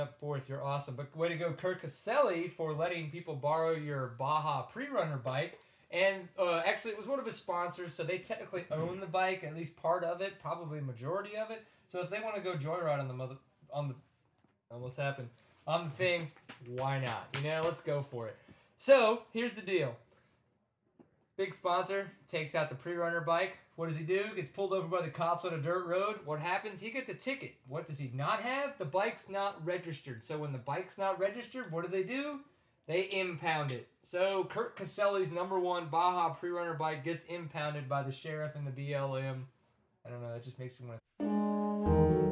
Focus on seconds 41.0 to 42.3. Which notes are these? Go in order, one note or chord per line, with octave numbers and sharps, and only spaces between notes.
G#3 D4
E2 D#3
F#3 A4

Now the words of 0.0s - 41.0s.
up fourth. You're awesome. But way to go, Kirk Caselli, for letting people borrow your Baja pre-runner bike. And uh, actually, it was one of his sponsors, so they technically own the bike, at least part of it, probably majority of it. So if they want to go joyride on the mother on the almost happened on the thing, why not? You know, let's go for it. So here's the deal. Big sponsor takes out the pre-runner bike. What does he do? Gets pulled over by the cops on a dirt road. What happens? He gets the ticket. What does he not have? The bike's not registered. So when the bike's not registered, what do they do? They impound it. So Kurt Caselli's number one Baja pre-runner bike gets impounded by the sheriff and the BLM. I don't know. That just makes me want